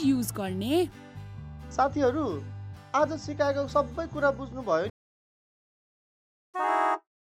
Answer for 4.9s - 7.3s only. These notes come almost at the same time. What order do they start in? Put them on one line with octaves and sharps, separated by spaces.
F#4 D#4 G#4 E4